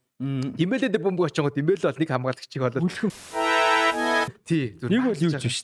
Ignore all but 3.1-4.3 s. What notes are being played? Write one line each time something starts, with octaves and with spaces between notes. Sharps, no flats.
E4 A4 B4 E5 G5 A#5
B3 E4 A4 D#5 G#5